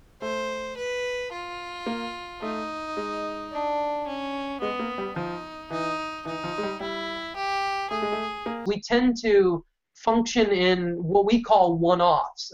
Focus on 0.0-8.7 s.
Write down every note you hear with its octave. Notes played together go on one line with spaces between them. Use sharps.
A3 C5
B4
F4
A#3
A3 D#4
G#3
D4
C#4
G#3 B3
A#3
G3
F3 D#4
E3 D#4
E3 D#4
F3
G#3
G3
G3 E4
G4
A3 G#4
G#3
A3
A#3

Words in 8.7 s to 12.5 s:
We tend to function in what we call one-offs.